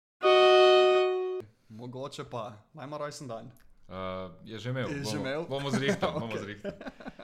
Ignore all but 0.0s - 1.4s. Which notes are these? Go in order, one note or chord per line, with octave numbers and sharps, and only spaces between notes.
F#4 D#5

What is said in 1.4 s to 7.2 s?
mogoče pa, najma rojsten dan. Uh, je že imel, Je že bomo, imel? bomo zrihtali. bomo Okej. zrihtali.